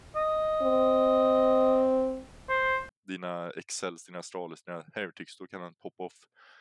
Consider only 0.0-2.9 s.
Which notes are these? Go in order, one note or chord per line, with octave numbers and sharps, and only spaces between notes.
D#5
C4
C5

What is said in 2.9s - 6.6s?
dina Excels, dina Astralis, dina Heretics, då kan han poppa off